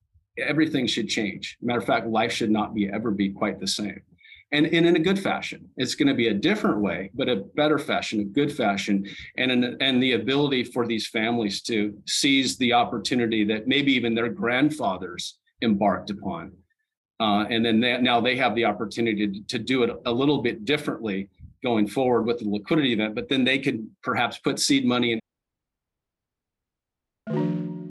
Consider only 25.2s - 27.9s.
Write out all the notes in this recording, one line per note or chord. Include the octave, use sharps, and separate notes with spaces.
D#3 F3 A3 D4 F#4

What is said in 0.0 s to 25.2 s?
everything should change. Matter of fact, life should not be ever be quite the same. And, and in a good fashion. It's going to be a different way, but a better fashion, a good fashion, and an, and the ability for these families to seize the opportunity that maybe even their grandfathers embarked upon. Uh, and then they, now they have the opportunity to, to do it a little bit differently going forward with the liquidity event, but then they could perhaps put seed money and